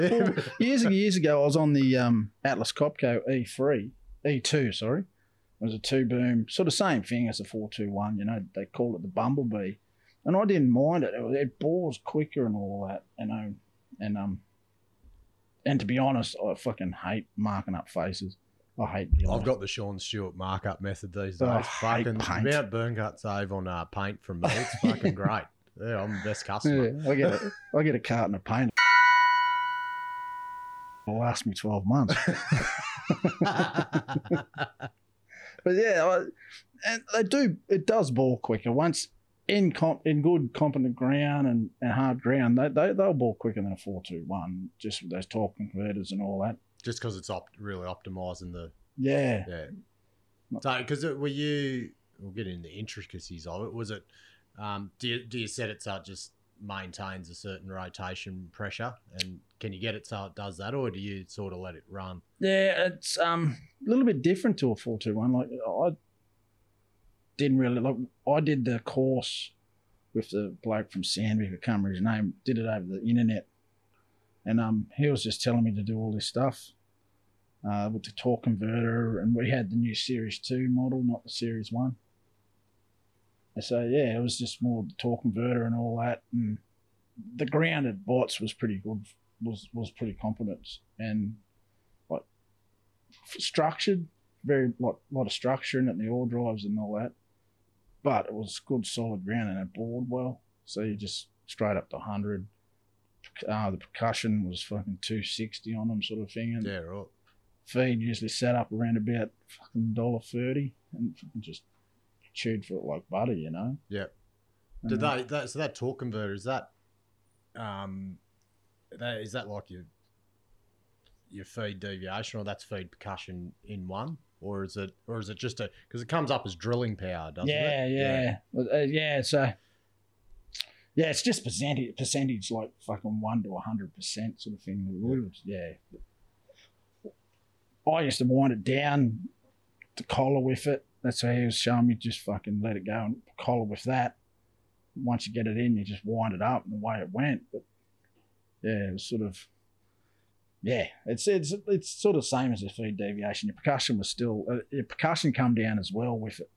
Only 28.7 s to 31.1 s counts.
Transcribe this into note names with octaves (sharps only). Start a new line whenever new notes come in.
B5 F6 F#6 A#6 B6 C#7